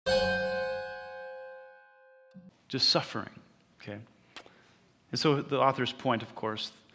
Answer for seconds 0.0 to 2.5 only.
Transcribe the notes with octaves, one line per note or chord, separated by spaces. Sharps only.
C5 F#5 G#5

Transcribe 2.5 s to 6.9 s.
just suffering. Okay? And so the author's point, of course,